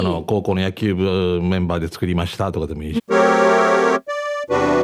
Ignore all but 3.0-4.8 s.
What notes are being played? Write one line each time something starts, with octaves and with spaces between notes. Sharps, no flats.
F#3 A3 C4 G4 A#4 C#5
D5
E2 C3 G3 D4 F#4 B4